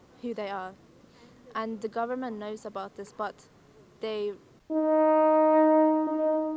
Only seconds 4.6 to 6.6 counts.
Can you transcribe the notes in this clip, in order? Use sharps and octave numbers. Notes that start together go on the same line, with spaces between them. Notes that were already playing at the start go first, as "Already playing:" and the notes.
D#4
D#4